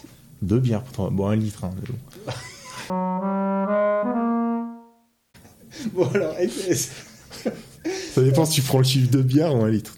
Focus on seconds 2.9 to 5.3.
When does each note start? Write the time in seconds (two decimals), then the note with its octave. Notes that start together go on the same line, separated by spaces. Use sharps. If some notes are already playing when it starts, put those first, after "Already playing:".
Already playing: F#3
3.20 G3
3.66 G#3
4.04 B3
4.13 A#3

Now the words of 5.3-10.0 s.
Bon alors, Ça dépend si tu prends le chiffre de bière ou un litre.